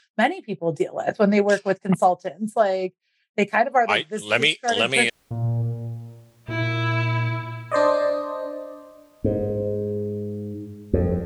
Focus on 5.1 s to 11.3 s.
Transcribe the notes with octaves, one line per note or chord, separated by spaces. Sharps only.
A#2
A#2 E4
D4 C5 D5 D#5
G#2
F2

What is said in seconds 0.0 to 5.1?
many people deal with when they work with consultants. Like they kind of are like I, let me let me person.